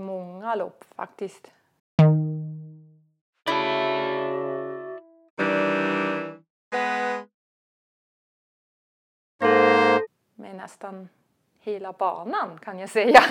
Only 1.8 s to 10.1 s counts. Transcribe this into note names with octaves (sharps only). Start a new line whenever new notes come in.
D#3
C#3 E4 F#4 D5 E5 A5
D#3 E3 G3 D4
G#3 B3 B4
G#2 A#3 A4 C5 A#6